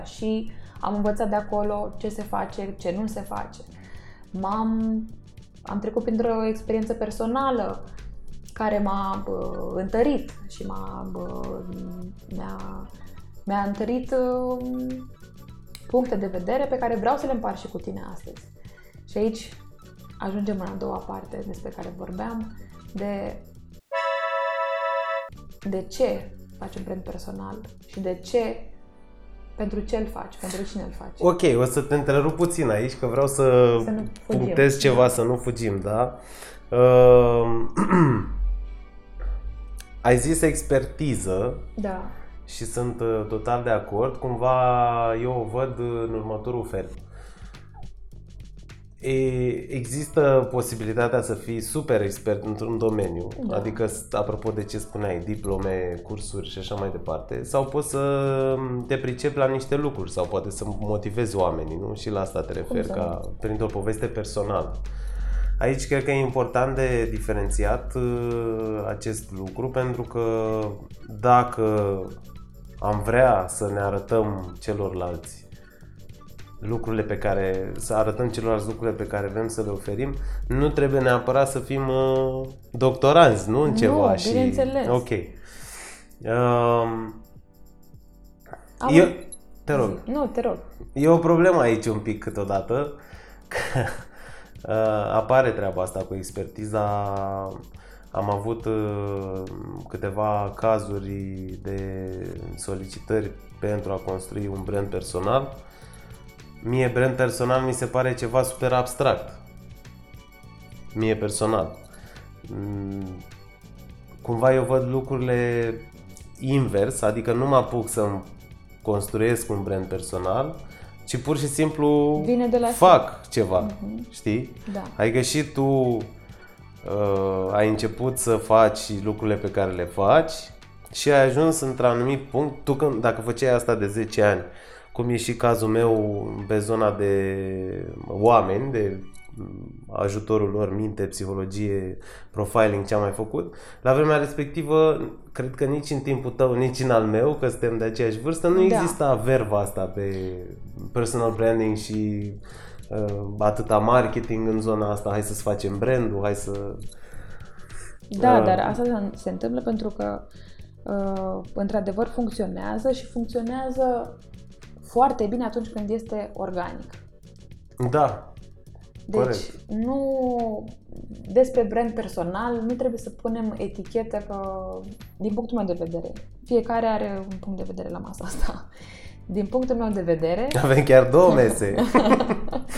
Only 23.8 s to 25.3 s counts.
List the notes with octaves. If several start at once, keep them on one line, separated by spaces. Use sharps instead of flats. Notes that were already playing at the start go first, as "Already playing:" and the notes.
C#5 E5 B5 E6 A6